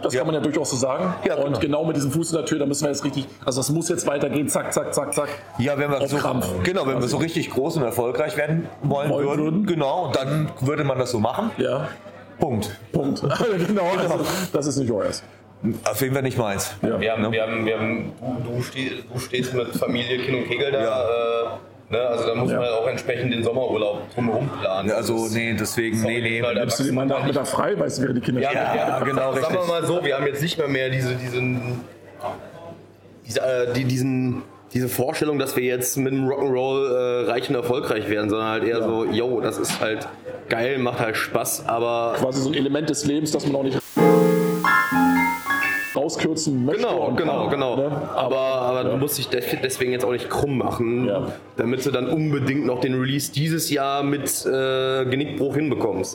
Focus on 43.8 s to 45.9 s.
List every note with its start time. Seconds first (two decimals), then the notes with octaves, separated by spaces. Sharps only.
43.96 D#3 F3 A3 A#3 G#4 C5
44.64 C6 E6 F6 G#6 A6
44.91 F2 G#5
45.16 A#5 C7
45.46 C#6 G#6
45.62 A6 C#7 E7